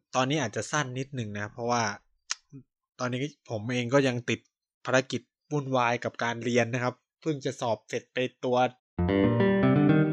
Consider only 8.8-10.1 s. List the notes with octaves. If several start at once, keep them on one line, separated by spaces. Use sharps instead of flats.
F2
G2
A#2
G3
C3
D3
D#3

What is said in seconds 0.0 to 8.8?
ตอนนี้อาจจะสั้นนิดนึงนะ เพราะว่าตอนนี้ผมเองก็ยังติดภารกิจวุ่นวายกับการเรียนนะครับ เพิ่งจะสอบเสร็จไปตัว